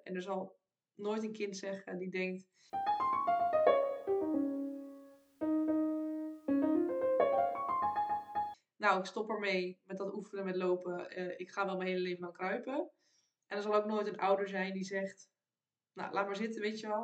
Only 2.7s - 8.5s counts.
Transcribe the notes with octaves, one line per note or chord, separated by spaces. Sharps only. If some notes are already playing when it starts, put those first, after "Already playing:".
G5
G#5
C6
C#6
F5
F5
D#5
C#5
G4
D#4
C#4
D#4
D#4
C#4
D#4
F4
C5
C5
C#5
G5
F5
C#6
C6
G#5
G#5
G#5
G#5